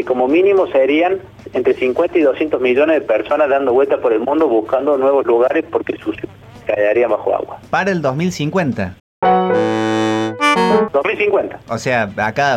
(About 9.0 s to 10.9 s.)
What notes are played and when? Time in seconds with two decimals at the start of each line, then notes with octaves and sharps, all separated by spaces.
9.23 F#3 B4 F#5
9.50 A2 B4
10.41 D4
10.56 F#3 A#3
10.70 G#3 A3